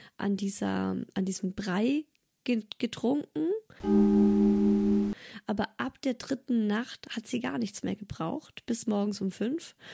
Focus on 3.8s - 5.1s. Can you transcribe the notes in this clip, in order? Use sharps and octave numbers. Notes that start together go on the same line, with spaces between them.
G#3 D#4 G4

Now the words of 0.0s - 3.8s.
an dieser, an diesem Brei getrunken,